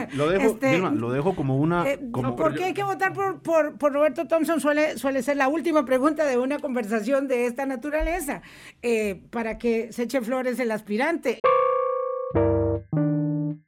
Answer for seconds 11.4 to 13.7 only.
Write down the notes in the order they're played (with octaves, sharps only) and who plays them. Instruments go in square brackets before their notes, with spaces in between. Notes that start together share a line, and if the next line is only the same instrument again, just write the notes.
[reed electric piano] B4 C5 C#6 D6
D2 G2 E4 A#4 D5
D#3 D4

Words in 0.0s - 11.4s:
Lo dejo, este, lo dejo como una. Eh, ¿Por qué hay que votar por, por, Roberto Thompson? Suele, suele ser la última pregunta de una conversación de esta naturaleza, para que se eche flores el aspirante.